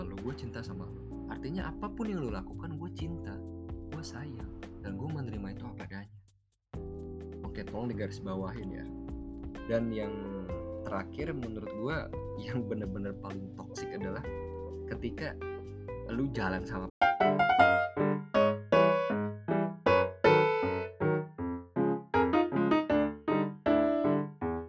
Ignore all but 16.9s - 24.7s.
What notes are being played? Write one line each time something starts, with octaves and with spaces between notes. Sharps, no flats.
F5 G5
D3 G3 E5 F#5
F5
F#5
F#2 D#5 F5
D3 G3
G#2 C#5 D#5
E3 G3 B4 C#5
G#2
E3 G3
F#2 B4 C#5
D#3 F#3 A4 B4
F#2
D#3 F#3
F2
C#3 F3 G#3
F2 G#4 A#4
D#4 F4
C#3 F3 G#3
D#4
D2 D4
D3 G3 D#4
D2 D4 E4
D3 G3
E2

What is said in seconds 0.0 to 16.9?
lo gue cinta sama lo artinya apa pun yang lo lakukan gue cinta gue sayang dan gue menerima itu apa adanya. Oke tolong digaris bawahin ya. Dan yang terakhir menurut gue yang bener-bener paling toksik adalah ketika lu jalan sama